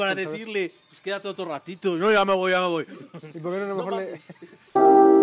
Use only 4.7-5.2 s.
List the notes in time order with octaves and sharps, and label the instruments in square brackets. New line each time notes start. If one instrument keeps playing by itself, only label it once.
[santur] G3 A#3 C#4 E4 G4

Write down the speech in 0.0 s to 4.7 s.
Para con saber? decirle, pues quédate otro ratito. No, ya me voy, ya me voy. Y por qué no a lo No mejor le...